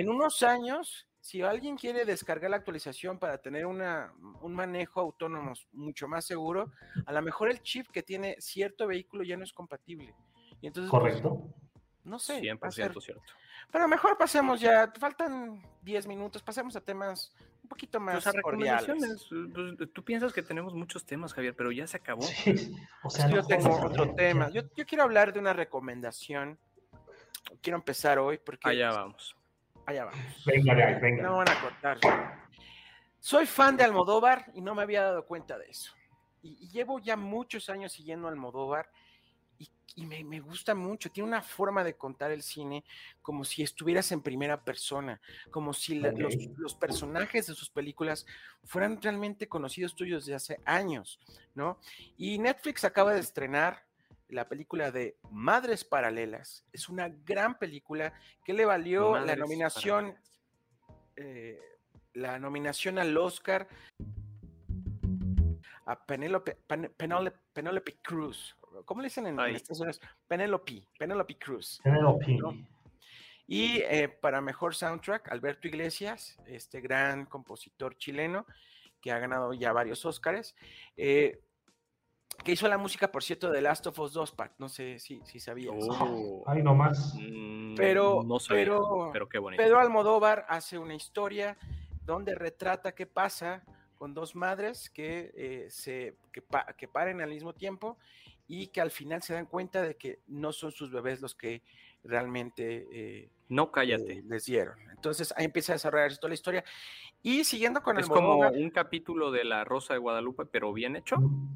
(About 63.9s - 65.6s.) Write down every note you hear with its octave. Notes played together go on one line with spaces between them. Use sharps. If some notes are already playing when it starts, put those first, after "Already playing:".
G#2
G#2
E2
F#2
G#2
F#2
F#2
E2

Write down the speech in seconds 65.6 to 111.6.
a Penelope, Pen- Penelope, Penelope Cruz. ¿Cómo le dicen en. Estados Unidos? Penelope, Penelope Cruz. Penelope. ¿no? Y eh, para mejor soundtrack, Alberto Iglesias, este gran compositor chileno que ha ganado ya varios Oscars, eh, que hizo la música, por cierto, de Last of Us 2, Pat. No sé si, si sabías. Oh, Ay, no más. mm, Pero- no sabía, pero- pero qué bonito. Pedro Almodóvar hace una historia donde retrata qué pasa con dos madres que, eh, se, que, que, paren al mismo tiempo y que al final se dan cuenta de que no son sus bebés los que realmente eh, no cállate eh, les dieron. Entonces ahí empieza a desarrollarse toda la historia y siguiendo con es como un capítulo de la Rosa de Guadalupe, pero bien hecho.